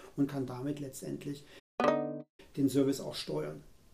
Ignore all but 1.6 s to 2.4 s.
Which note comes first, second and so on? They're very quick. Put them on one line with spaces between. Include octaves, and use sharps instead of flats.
B3 D3 D#4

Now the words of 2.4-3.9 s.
den Service auch steuern.